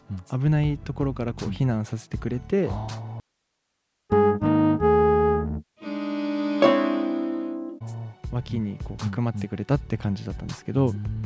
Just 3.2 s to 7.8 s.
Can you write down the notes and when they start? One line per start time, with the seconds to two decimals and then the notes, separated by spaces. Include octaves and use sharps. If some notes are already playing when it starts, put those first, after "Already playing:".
4.12 G2 G#3 G#4
4.42 G#2 D#3 A#3 D#4
4.80 D#2 A3 G#4
5.80 G#3 D4 D#4
6.62 C4 E4 C#5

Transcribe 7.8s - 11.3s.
脇にこうかくまってくれたって感じだったんですけど